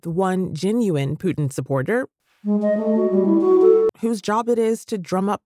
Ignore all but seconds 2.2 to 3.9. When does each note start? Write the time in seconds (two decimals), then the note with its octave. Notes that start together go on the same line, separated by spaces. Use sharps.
2.45 G#3
2.62 D#5
2.77 A3
2.96 F#4
3.11 G3
3.26 E4
3.41 F#4
3.62 A4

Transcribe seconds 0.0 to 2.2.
one genuine Putin supporter